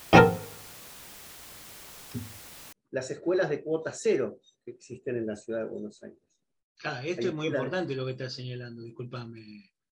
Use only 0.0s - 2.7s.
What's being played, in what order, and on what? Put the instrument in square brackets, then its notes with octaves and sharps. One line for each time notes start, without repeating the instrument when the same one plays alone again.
[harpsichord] G#2 D#3 B3 C4 A4 A#4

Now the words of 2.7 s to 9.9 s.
las escuelas de cuota cero que existen en la ciudad de Buenos Aires. Ah, esto es muy importante lo que estás señalando, discúlpame,